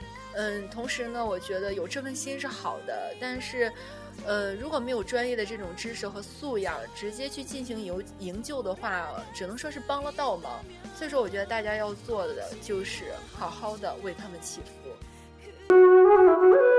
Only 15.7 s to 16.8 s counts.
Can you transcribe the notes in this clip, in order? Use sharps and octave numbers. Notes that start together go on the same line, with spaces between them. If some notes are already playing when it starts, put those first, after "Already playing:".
Already playing: F#4
G#4
F#4
E4
F#4
C#5
B4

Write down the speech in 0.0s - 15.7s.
嗯，同时呢，我觉得有这份心是好的，但是，呃，如果没有专业的这种知识和素养，直接去进行营营救的话，只能说是帮了倒忙。所以说，我觉得大家要做的就是好好的为他们祈福。